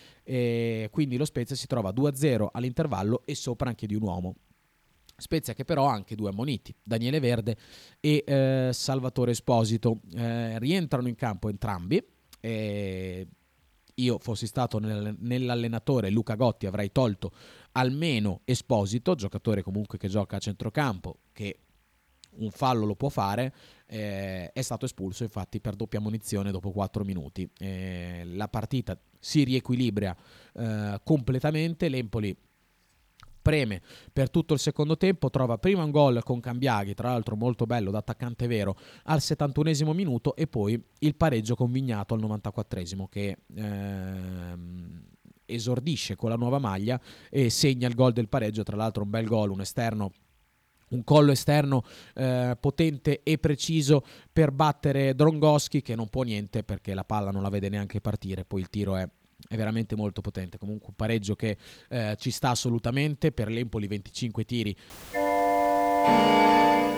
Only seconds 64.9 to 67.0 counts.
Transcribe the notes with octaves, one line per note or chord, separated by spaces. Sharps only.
D4 B4 D5 F5
D3 G#3 A#3 A5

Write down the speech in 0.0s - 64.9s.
e quindi lo Spezia si trova 2-0 all'intervallo e sopra anche di un uomo. Spezia che però ha anche due ammoniti, Daniele Verde e eh, Salvatore Esposito. Eh, rientrano in campo entrambi. E io fossi stato nel, nell'allenatore Luca Gotti avrei tolto almeno Esposito, giocatore comunque che gioca a centrocampo, che un fallo lo può fare, eh, è stato espulso infatti per doppia munizione dopo 4 minuti. Eh, la partita si riequilibra eh, completamente, l'Empoli preme per tutto il secondo tempo, trova prima un gol con Cambiaghi, tra l'altro molto bello d'attaccante vero, al 71 minuto e poi il pareggio con Vignato al 94 che ehm, esordisce con la nuova maglia e segna il gol del pareggio, tra l'altro un bel gol, un esterno un collo esterno eh, potente e preciso per battere Drongoschi che non può niente perché la palla non la vede neanche partire, poi il tiro è è veramente molto potente. Comunque un pareggio che eh, ci sta assolutamente per l'Empoli 25 tiri